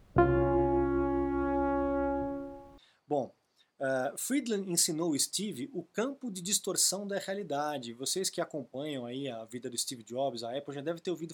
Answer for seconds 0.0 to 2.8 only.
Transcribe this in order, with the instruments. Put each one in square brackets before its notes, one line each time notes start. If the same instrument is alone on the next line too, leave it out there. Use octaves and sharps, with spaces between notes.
[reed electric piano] C2 F4 [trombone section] C#4